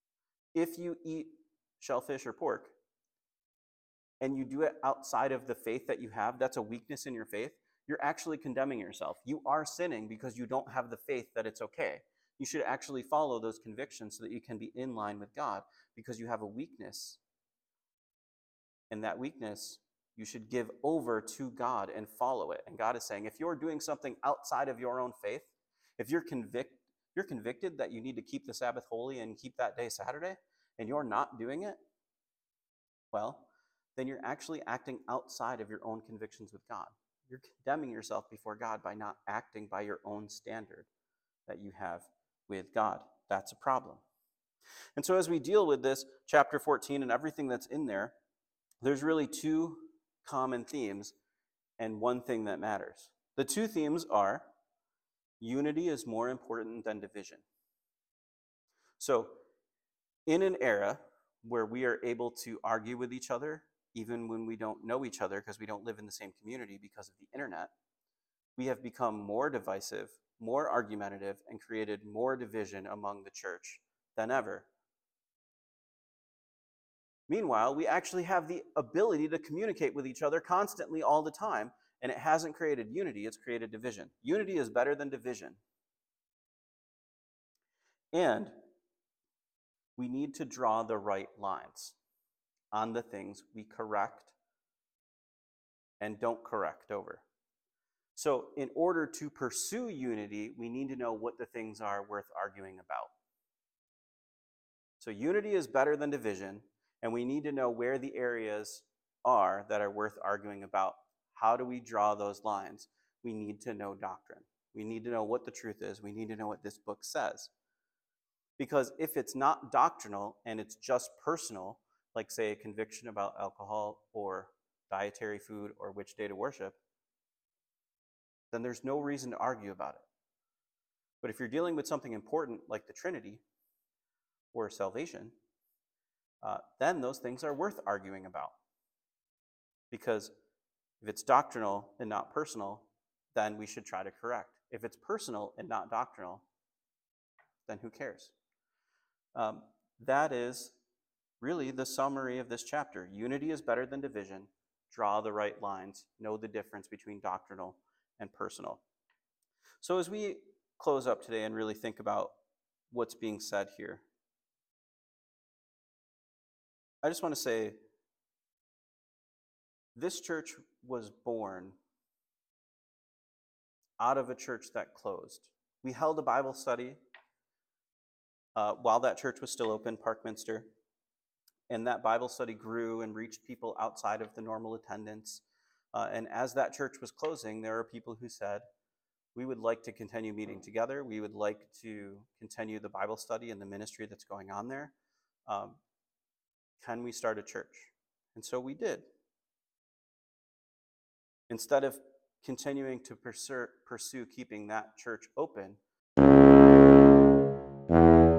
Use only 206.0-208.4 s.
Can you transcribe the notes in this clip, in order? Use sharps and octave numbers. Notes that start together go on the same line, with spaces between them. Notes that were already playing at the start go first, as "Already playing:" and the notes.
C#2
E2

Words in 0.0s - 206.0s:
if you eat shellfish or pork, and you do it outside of the faith that you have, that's a weakness in your faith, you're actually condemning yourself. You are sinning because you don't have the faith that it's okay you should actually follow those convictions so that you can be in line with God because you have a weakness. And that weakness, you should give over to God and follow it. And God is saying, if you're doing something outside of your own faith, if you're convict, you're convicted that you need to keep the Sabbath holy and keep that day Saturday, and you're not doing it, well, then you're actually acting outside of your own convictions with God. You're condemning yourself before God by not acting by your own standard that you have with God. That's a problem. And so, as we deal with this, chapter 14 and everything that's in there, there's really two common themes and one thing that matters. The two themes are unity is more important than division. So, in an era where we are able to argue with each other, even when we don't know each other because we don't live in the same community because of the internet, we have become more divisive more argumentative, and created more division among the church than ever. Meanwhile, we actually have the ability to communicate with each other constantly all the time, and it hasn't created unity, it's created division. Unity is better than division. And we need to draw the right lines on the things we correct and don't correct over. So, in order to pursue unity, we need to know what the things are worth arguing about. So, unity is better than division, and we need to know where the areas are that are worth arguing about. How do we draw those lines? We need to know doctrine. We need to know what the truth is. We need to know what this book says. Because if it's not doctrinal and it's just personal, like, say, a conviction about alcohol or dietary food or which day to worship, then there's no reason to argue about it. But if you're dealing with something important like the Trinity or salvation, uh, then those things are worth arguing about. Because if it's doctrinal and not personal, then we should try to correct. If it's personal and not doctrinal, then who cares? Um, that is really the summary of this chapter. Unity is better than division. Draw the right lines. Know the difference between doctrinal and personal. So, as we close up today and really think about what's being said here, I just want to say this church was born out of a church that closed. We held a Bible study uh, while that church was still open, Parkminster. And that Bible study grew and reached people outside of the normal attendance. Uh, and as that church was closing, there are people who said, We would like to continue meeting together. We would like to continue the Bible study and the ministry that's going on there. Um, can we start a church? And so we did. Instead of continuing to pursue, pursue keeping that church open,